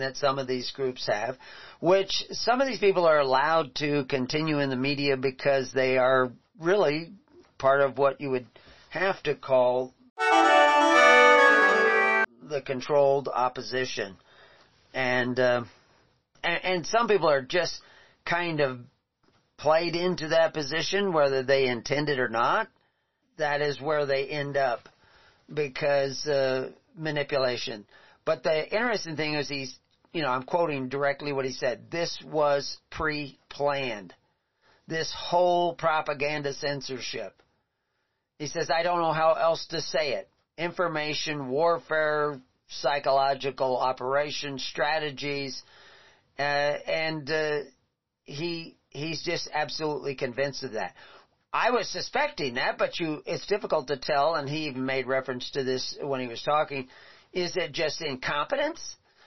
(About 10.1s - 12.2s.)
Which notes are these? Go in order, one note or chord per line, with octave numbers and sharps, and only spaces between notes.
F#4 A4
E4 G4
D4 F#4 D5
D4
E4
B3 D4 D5
C#4 C#5
A3
G3
B3
A3
A3 G4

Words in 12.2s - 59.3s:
the controlled opposition. And, uh, and, and some people are just kind of played into that position, whether they intend it or not. That is where they end up because uh, manipulation. But the interesting thing is he's, you know, I'm quoting directly what he said. This was pre-planned. This whole propaganda censorship. He says, I don't know how else to say it. Information warfare, psychological operations, strategies, uh, and uh, he he's just absolutely convinced of that. I was suspecting that, but you, it's difficult to tell, and he even made reference to this when he was talking. Is it just incompetence?